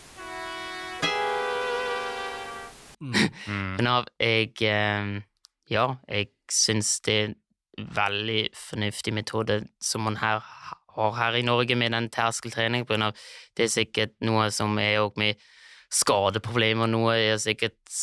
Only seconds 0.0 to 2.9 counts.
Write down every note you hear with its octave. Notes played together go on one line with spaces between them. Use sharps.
E4 F#4
A#3 C#4 G4 G#4 B4 E5 G#5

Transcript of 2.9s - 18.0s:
Mm. Men av jeg ehm, Ja, jeg syns det er en veldig fornuftig metode som man her har her i Norge med den terskeltrening, på grunn av det er sikkert noe som er òg med skadeproblemer, noe er sikkert